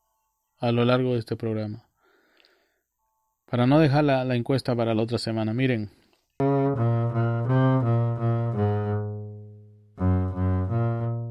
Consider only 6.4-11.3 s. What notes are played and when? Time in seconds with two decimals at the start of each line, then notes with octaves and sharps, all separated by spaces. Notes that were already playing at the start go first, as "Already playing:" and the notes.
Already playing: C#3
6.76 A#2
7.12 A#2
7.47 C3
7.84 A#2
8.19 A#2
8.55 G#2
9.98 F#2
10.33 F#2
10.69 A#2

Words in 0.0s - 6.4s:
a lo largo de este programa. Para no dejar la, la encuesta para la otra semana, miren,